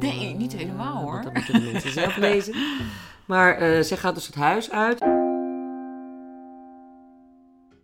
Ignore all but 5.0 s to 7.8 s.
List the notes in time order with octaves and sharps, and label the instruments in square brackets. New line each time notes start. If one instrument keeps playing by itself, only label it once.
[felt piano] C4 F4 D#5 G5